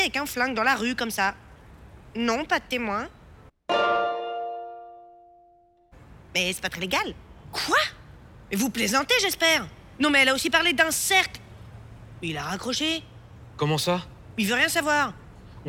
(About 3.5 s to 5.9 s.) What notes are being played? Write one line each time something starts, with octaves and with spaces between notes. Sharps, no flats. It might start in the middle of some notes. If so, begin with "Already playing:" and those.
F4 A#4 D5